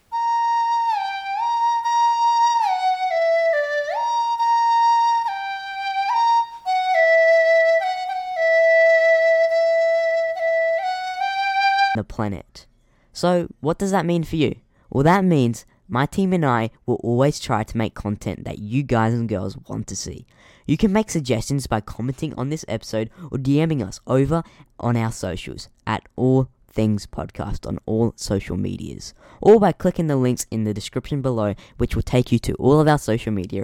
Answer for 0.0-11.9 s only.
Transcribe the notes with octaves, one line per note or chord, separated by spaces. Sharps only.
A#5
G5
A#5
A#5
F#5
E5
D5
A#5
A#5
A#5
G5
B5
A#5
F#5
E5
G5
F#5
G5
F#5
E5
E5
F#5
E5
G5
F#5
G5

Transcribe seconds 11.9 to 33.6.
the planet. So, what does that mean for you? Well, that means my team and I will always try to make content that you guys and girls want to see. You can make suggestions by commenting on this episode or DMing us over on our socials at All Things Podcast on all social medias, or by clicking the links in the description below, which will take you to all of our social media